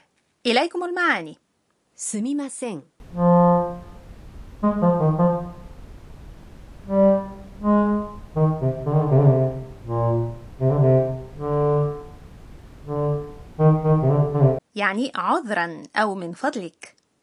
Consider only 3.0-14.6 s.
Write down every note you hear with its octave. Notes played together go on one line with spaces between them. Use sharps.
F3
G#3
F3
D#3
F3
G3
G#3
D#3
C3
D3
D#3
D3
C3
D3
C3
A#2
C3
D3
C3
D3
D3
D#3
D#3
C3
D3
D3
C3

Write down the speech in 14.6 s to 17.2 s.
يعني عذرا أو من فضلك